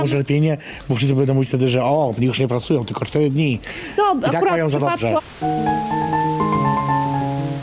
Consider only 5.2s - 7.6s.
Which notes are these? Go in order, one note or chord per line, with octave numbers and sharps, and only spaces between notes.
D#3 F#5
A3
G#5
A3
D#3 A5
G#5
D#3
A5
D#3
G#3 C6
C#3 C6
A5
C#3 C6
C#4 A5
C#3
G#5
C#3
D#3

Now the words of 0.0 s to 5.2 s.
może lepiej nie, bo wszyscy będą mówić wtedy, że o, już nie pracują, tylko 4 dni. No, tak akurat mają w przypadku dobrze.